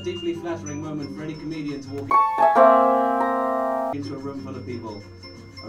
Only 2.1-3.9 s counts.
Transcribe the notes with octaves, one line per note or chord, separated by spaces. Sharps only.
A5 C#6
E5 G#5 A5
A#3 C4 E5
A#5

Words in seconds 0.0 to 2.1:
deeply flattering moment for any comedian to walk